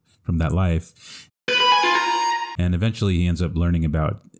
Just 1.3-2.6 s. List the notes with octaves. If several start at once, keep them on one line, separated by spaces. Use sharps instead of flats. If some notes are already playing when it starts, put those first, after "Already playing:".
B4
B5
G#5
F4
A#5